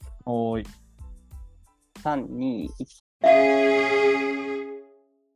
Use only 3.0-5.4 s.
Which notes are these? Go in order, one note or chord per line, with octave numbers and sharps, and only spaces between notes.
C#4 G#4 E5 F5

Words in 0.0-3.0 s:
おーい。3、2、1、